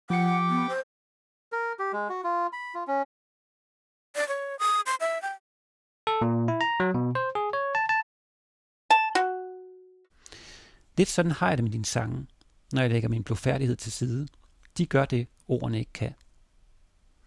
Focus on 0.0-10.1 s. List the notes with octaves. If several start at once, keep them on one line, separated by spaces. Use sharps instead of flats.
F3 G4 F#5 G5 D6 C#7
B3
C5
A#4
G4
G#3
F#4
F4
B5
F4
C#4
D5
C#5
D#6
C6
E5
G5
A4
A#2
E4
A#5
F#3
B2
C5
G#4
C#5
A5
A5
A5
F#4